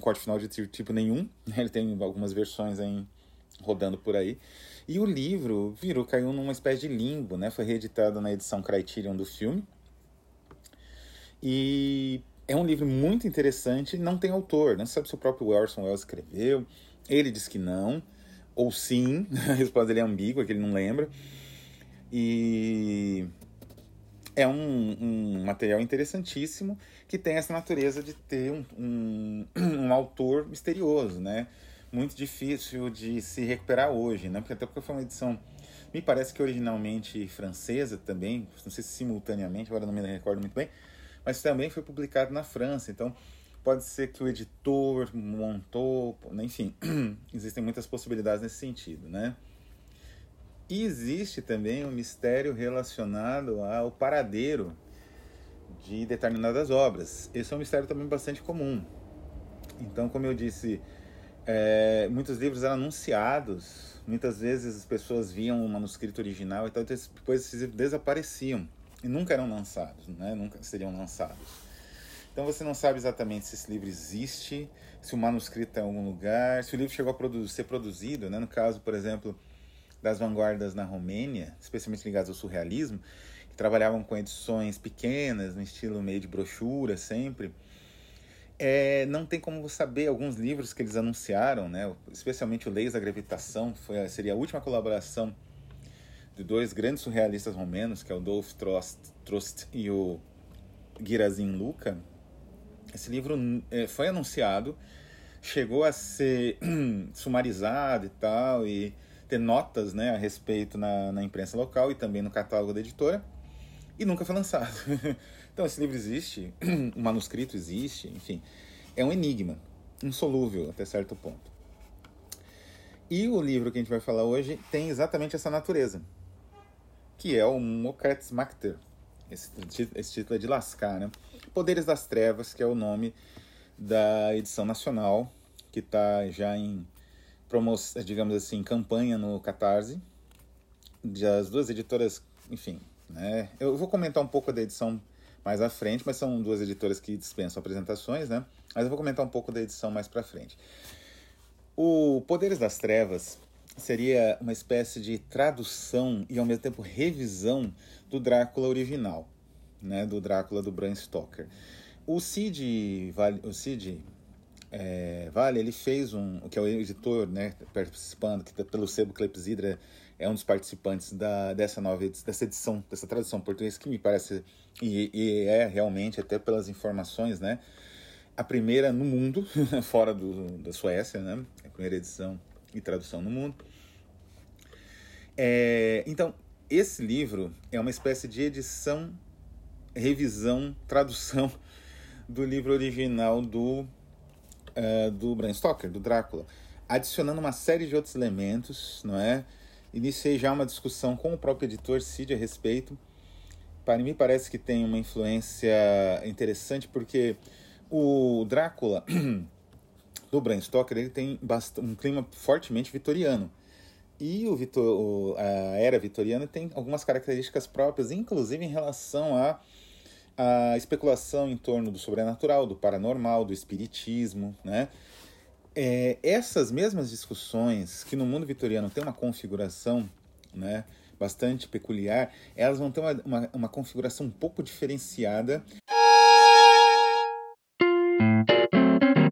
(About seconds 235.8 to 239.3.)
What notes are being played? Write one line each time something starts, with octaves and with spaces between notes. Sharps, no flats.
A#4 G#5
F4
A2
F4 F#4 G#4 A#4 D5
F#3 A3 C4
C4 C#4
D#3 F#3 G3 A#3 C4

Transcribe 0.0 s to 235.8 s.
corte final de tipo nenhum. Né, ele tem algumas versões aí rodando por aí. E o livro virou, caiu numa espécie de limbo, né? Foi reeditado na edição Criterion do filme. E é um livro muito interessante, não tem autor, não sabe se o próprio Orson Welles escreveu, ele diz que não, ou sim, a resposta dele é ambígua, que ele não lembra. E é um, um, material interessantíssimo que tem essa natureza de ter um, um, um, autor misterioso, né? Muito difícil de se recuperar hoje, né? Porque até porque foi uma edição, me parece que originalmente francesa também, não sei se simultaneamente, agora não me recordo muito bem, mas também foi publicado na França, então Pode ser que o editor montou, enfim, existem muitas possibilidades nesse sentido, né? E existe também um mistério relacionado ao paradeiro de determinadas obras. Esse é um mistério também bastante comum. Então, como eu disse, é, muitos livros eram anunciados, muitas vezes as pessoas viam o manuscrito original e tal, depois esses livros desapareciam e nunca eram lançados, né? nunca seriam lançados. Então você não sabe exatamente se esse livro existe, se o manuscrito está em algum lugar, se o livro chegou a ser produzido, né? no caso, por exemplo, das vanguardas na Romênia, especialmente ligadas ao surrealismo, que trabalhavam com edições pequenas, no estilo meio de brochura sempre. É, não tem como saber alguns livros que eles anunciaram, né? especialmente o Leis da Gravitação, foi, seria a última colaboração de dois grandes surrealistas romenos, que é o Dolph Trost, Trost e o Girazin Luca, esse livro é, foi anunciado, chegou a ser sumarizado e tal, e ter notas né, a respeito na, na imprensa local e também no catálogo da editora, e nunca foi lançado. então, esse livro existe, o manuscrito existe, enfim, é um enigma, insolúvel até certo ponto. E o livro que a gente vai falar hoje tem exatamente essa natureza, que é o Mokretz Makter, esse, esse título é de lascar, né? Poderes das Trevas, que é o nome da edição nacional, que está já em digamos assim, campanha no Catarse. As duas editoras, enfim, né? Eu vou comentar um pouco da edição mais à frente, mas são duas editoras que dispensam apresentações, né? Mas eu vou comentar um pouco da edição mais para frente. O Poderes das Trevas seria uma espécie de tradução e ao mesmo tempo revisão do Drácula original, né, do Drácula do Bram Stoker. O Cid, o Cid é, Vale, ele fez um, que é o editor, né, participando, que pelo sebo Clepsidra é um dos participantes da, dessa nova dessa edição, dessa tradução portuguesa que me parece e, e é realmente até pelas informações, né, a primeira no mundo, fora do, da Suécia, né, a primeira edição e tradução no mundo. É, então, esse livro é uma espécie de edição, revisão, tradução do livro original do, uh, do Bram Stoker, do Drácula, adicionando uma série de outros elementos, não é? Iniciei já uma discussão com o próprio editor Cid a respeito. Para mim parece que tem uma influência interessante porque o Drácula do Bram Stoker ele tem um clima fortemente vitoriano. E o Vitor, a era vitoriana tem algumas características próprias, inclusive em relação à a, a, especulação em torno do sobrenatural, do paranormal, do espiritismo, né? É, essas mesmas discussões que no mundo vitoriano tem uma configuração, né? bastante peculiar, elas vão ter uma, uma, uma, configuração um pouco diferenciada,